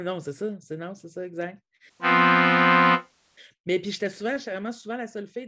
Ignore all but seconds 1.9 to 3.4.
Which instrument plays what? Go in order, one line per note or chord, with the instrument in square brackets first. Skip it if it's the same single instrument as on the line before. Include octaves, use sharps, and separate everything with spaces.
[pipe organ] F3 B3 C4